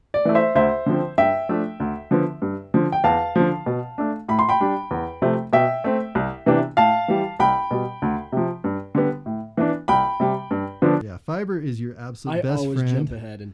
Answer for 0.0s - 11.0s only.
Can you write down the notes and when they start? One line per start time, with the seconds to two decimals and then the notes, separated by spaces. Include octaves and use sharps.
0.14 D5
0.25 E3 A3
0.35 C5 E5
0.55 D2 C5 E5
0.86 D3 F3 C4
1.18 G2 E5 G5
1.49 F3 A3 D4
1.80 D2
2.11 D3 F3 B3
2.42 G2
2.74 D3 F3
2.92 G5
3.04 E2 F5 A5
3.36 D3 F3
3.66 B2
3.98 A3 D4
4.28 A2 B5
4.39 C6
4.49 G5 B5
4.60 G3 D4
4.91 E2
5.22 C3 F3 A3 C4
5.53 B2 E5 G5
5.84 A3 C4
6.15 C2
6.46 C3 E3 B3 D4
6.77 A2 F5 A5
7.08 E3 G3
7.40 C2 G5 B5
7.71 B2 G3
8.02 D2
8.32 C3 F3
8.64 G2
8.95 D3 G3 B3
9.26 A2
9.57 E3 B3 D4
9.88 C2 G5 B5
10.20 C3 G3
10.51 G2
10.82 D3 F3 B3 D4